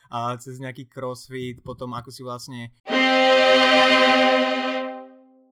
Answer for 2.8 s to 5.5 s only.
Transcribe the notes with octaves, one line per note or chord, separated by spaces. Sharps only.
C4 G4 D#5